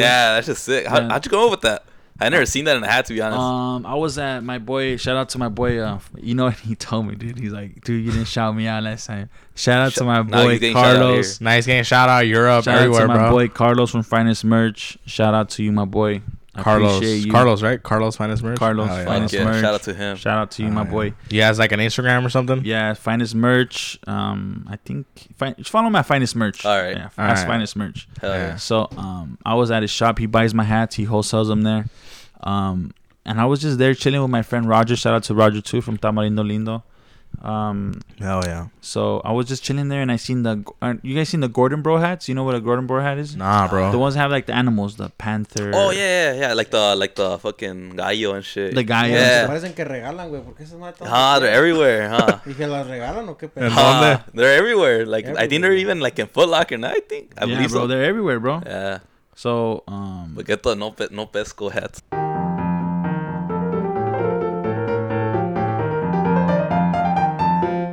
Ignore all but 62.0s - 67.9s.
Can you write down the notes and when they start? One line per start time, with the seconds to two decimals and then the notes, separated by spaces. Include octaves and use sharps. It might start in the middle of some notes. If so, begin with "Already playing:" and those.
62.12 D#3 G4
62.35 F2
62.58 F2
62.81 F2
63.04 D#3
63.27 F2
63.49 F2 A4
63.61 A#4
63.72 G3 A4
63.84 G4
63.95 A2 G4
64.07 G4
64.14 C5
64.18 F3 A#4
64.24 A4
64.30 A#4
64.41 F3 A4
64.52 A4
64.64 A2 A4
64.76 A#4
64.87 A2 A#4
65.10 A2 A#4
65.22 A4
65.33 F3 G4
65.56 A2 G4
65.68 G4
65.79 D#3 A#4
65.91 A#4
66.02 F2
66.13 G4
66.25 F2 A#4
66.36 C5
66.48 D#3 D5
66.59 D#5
66.71 F2 F5
66.93 F2 F5
67.05 G5
67.16 D#3 G5
67.39 F2 A5
67.62 F3